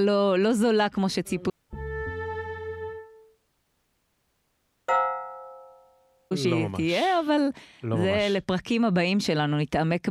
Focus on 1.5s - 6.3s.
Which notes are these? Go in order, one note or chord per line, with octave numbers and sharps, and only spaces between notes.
C#2 A4
F2
C5 F5 F#5 G#5 A#5 E6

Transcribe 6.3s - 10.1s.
לא שהיא ממש. תהיה, אבל לא זה ממש. לפרקים הבאים שלנו, נתעמק